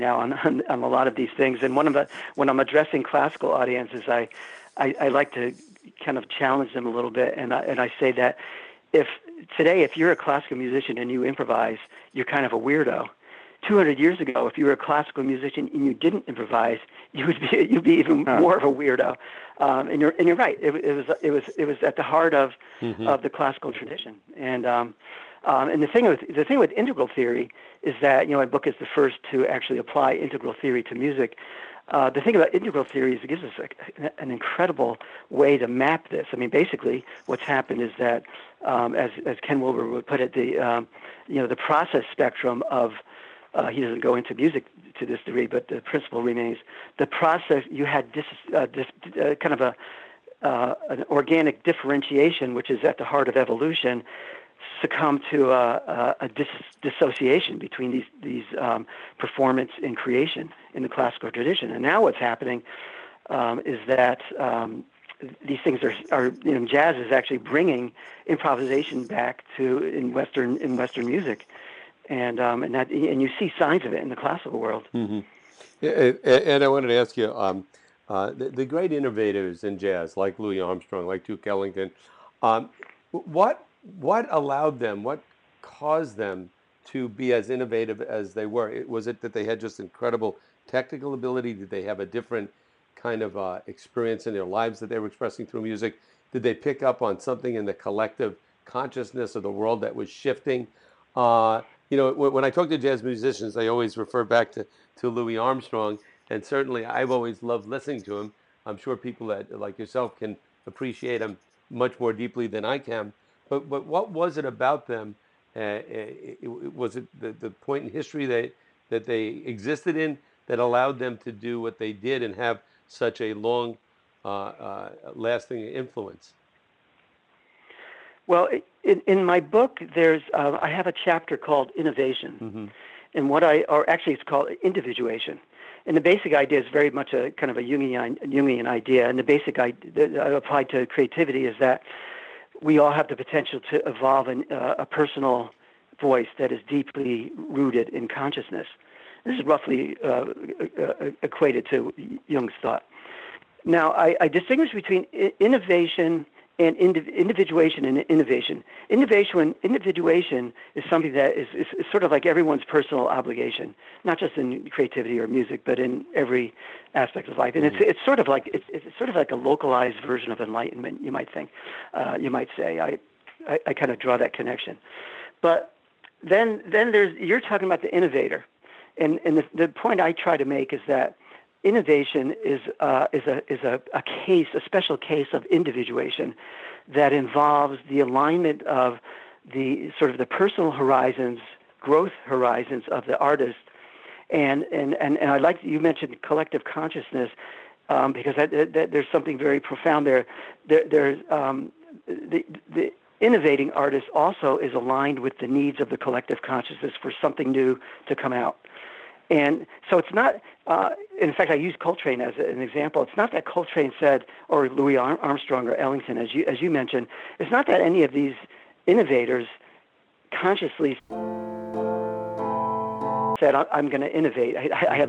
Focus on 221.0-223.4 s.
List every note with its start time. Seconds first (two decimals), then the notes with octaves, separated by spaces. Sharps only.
221.10 A2 F3 A3
221.74 A2 F3 A3
222.37 C3 E3 A3
223.01 C3 E3 A3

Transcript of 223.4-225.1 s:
said, I'm going to innovate. I, I have